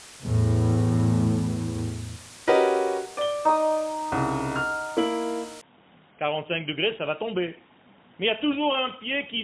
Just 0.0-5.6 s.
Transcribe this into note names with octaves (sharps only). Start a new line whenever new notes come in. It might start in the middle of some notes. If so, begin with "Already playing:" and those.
E2 A2
C#4 F#4 G4 A#4 B4 D#5
D5 G7
D#4 D#6
C2 C#3 F#5
F6
A#3 E4 F#7